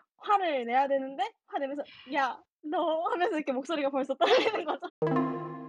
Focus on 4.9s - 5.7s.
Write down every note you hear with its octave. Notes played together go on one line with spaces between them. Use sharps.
D#3 C4 E4 F4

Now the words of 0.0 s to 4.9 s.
화를 내야 되는데, 화 내면서, 야, 너 하면서 이렇게 목소리가 벌써 떨리는 거죠.